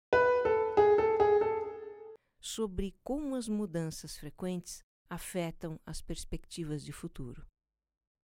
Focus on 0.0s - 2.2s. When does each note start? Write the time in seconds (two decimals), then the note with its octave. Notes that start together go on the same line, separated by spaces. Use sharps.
0.13 B4
0.45 A4
0.77 G#4
0.98 A4
1.20 G#4
1.41 A4